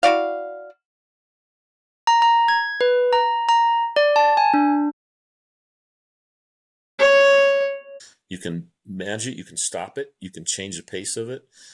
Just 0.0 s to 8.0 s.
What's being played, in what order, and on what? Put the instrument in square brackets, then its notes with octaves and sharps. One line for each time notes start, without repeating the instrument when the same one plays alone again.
[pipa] E4 F#4 D5 F5
[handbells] A#5
A#5
G#6
B4
A#5
A#5
D5
A5
G#5
D4
[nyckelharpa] C#5